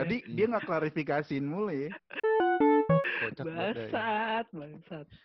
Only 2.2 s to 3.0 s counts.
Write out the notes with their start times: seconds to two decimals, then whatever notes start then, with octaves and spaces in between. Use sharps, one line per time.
2.23 A4
2.40 F4 F#5
2.60 D4 A4
2.89 E3 C#5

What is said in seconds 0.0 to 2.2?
tadi dia nggak klarifikasiin mulu ya.